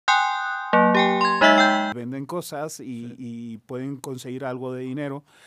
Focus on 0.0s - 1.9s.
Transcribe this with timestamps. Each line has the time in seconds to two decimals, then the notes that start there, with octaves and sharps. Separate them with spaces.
0.08 G5 G#5 C6 D#6 F#6 G6
0.73 F#3 A#3
0.95 G4 G5 G#5
1.21 C6 G#6
1.41 G#3 D#4 D#5 E5 E6 B6
1.58 G5 E6 G6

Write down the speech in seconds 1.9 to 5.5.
venden cosas y, pueden conseguir algo de dinero